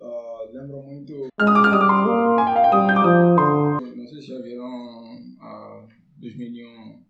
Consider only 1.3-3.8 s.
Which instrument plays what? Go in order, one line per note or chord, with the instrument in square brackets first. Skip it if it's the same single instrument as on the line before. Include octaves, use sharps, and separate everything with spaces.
[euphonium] G#3 [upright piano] F6
[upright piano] D#6
D6
F6
[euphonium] G3 [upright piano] D#6
[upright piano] D6
C6
[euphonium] A#3
[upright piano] G#5
G5
F5
G5
[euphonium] G3 [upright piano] D#6
[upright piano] G6
D6
[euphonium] F3 [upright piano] D#6
[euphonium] D3 [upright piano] C6